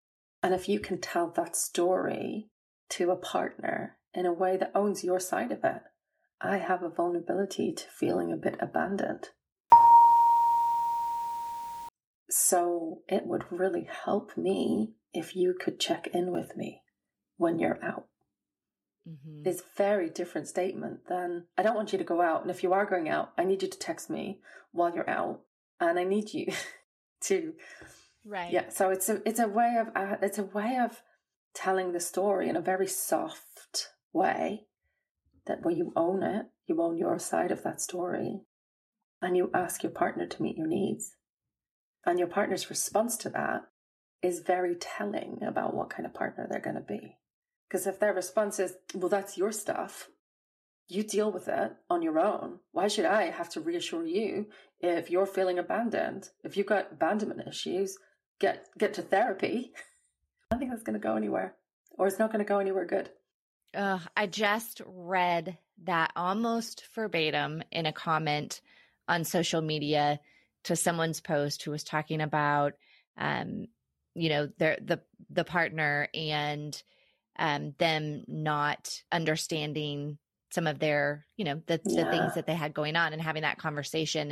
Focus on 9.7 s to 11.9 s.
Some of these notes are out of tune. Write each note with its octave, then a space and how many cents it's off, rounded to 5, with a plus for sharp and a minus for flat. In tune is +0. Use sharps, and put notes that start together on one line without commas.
A#5 +5